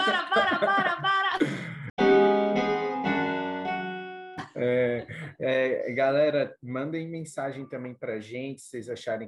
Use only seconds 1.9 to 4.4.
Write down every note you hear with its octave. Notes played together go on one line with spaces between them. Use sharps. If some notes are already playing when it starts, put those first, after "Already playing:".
G#3 B3 C#4 D#4 F#4 G4
B3 C4 G#4
F#2 D4 F#4
F#4